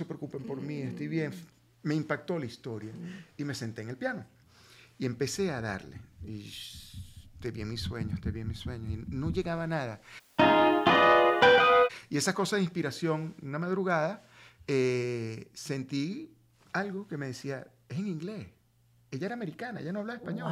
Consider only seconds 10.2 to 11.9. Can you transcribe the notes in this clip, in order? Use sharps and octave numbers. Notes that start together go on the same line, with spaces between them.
D#4 F4 G#4
F4 G#4 B4 D5 D#5
B4 G5
B4 F5 D#6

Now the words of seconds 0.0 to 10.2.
preocupen por mí, estoy bien. Me impactó la historia. Y me senté en el piano. Y empecé a darle. Y te vi en mis sueños, te vi en mis sueños. Y no llegaba nada.